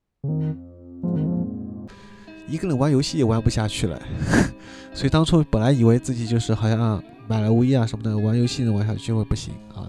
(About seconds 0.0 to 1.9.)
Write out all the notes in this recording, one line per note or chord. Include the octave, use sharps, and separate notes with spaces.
C#3
F2 D#3
G#2 F3
F2 D#3
G#2
F2 A#2 F3